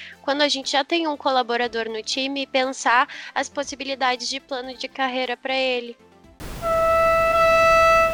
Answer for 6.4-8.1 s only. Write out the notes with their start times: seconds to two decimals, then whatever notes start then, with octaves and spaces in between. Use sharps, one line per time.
6.64 E5
7.33 E5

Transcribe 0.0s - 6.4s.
quando a gente já tem um colaborador no time, pensar as possibilidades de plano de carreira para ele.